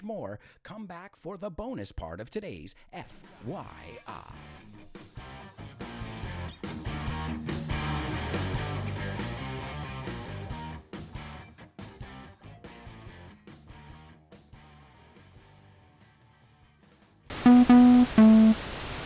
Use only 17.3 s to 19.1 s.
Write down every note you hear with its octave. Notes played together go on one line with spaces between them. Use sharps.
B3
B3
A3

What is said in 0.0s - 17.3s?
more, come back for the bonus part of today's FYI.